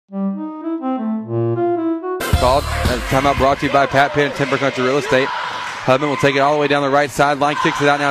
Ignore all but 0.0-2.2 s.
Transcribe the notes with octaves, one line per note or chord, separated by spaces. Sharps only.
G3
D#4
E4
C4
A3
A#2
F4
E4
F#4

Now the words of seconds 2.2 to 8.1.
called uh, timeout brought to you by Pat Penn, Timber Country Real Estate. Hubman will take it all the way down the right sideline, kicks it out now